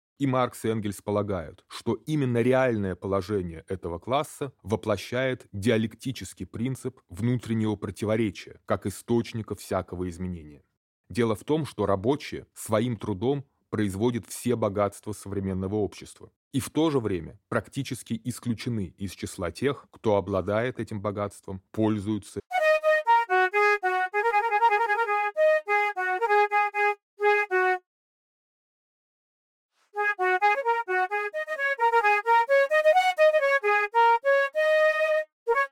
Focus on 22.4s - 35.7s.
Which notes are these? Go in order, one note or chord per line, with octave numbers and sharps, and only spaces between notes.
F#5
D#5
D#5
A#4
F#4
G#4
F#4
G#4
A#4
G#4
A#4
G#4
A#4
G#4
A#4
G#4
A#4
G#4
D#5
G#4
F#4
A#4
G#4
G#4
G#4
G#4
F#4
G#4
F#4
G#4
C#5
A#4
F#4
G#4
D#5
D#5
C#5
A#4
A#4
G#4
A#4
C#5
D#5
D#5
F#5
D#5
D#5
C#5
G#4
A#4
C#5
D#5
A#4
C#5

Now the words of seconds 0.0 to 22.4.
И Маркс и Энгельс полагают, что именно реальное положение этого класса воплощает диалектический принцип внутреннего противоречия, как источника всякого изменения. Дело в том, что рабочие своим трудом производят все богатства современного общества и в то же время практически исключены из числа тех, кто обладает этим богатством, пользуется